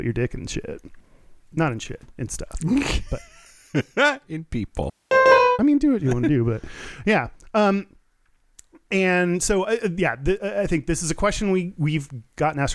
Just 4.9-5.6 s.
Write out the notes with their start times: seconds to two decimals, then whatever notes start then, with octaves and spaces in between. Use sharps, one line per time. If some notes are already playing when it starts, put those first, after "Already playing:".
5.11 C5
5.26 C5
5.31 B4